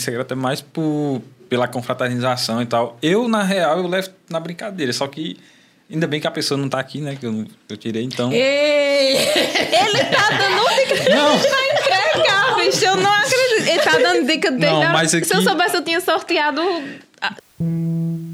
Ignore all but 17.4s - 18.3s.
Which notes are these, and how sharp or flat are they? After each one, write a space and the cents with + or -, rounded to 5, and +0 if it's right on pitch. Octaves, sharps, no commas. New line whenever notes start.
E3 +5